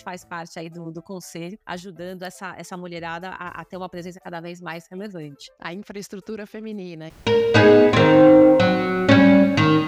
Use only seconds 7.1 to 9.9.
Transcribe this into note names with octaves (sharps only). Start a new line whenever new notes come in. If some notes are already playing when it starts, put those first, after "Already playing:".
A#4
B3 D#4 G#4
D#3 C4
F#3
G3 C#4
D#3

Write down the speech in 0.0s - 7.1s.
faz parte aí do, do conselho, ajudando essa, essa mulherada a, a ter uma presença cada vez mais relevante. A infraestrutura feminina.